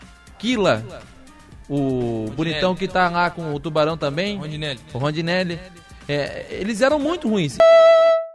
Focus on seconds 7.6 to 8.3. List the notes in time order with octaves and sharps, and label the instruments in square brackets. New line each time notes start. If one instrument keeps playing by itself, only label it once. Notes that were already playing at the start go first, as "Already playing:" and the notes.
Already playing: [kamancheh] E5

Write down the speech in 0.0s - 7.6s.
Kila, o bonitão que tá lá com o Tubarão também, Rondinelli. o Rondinelli. é, eles eram muito ruins.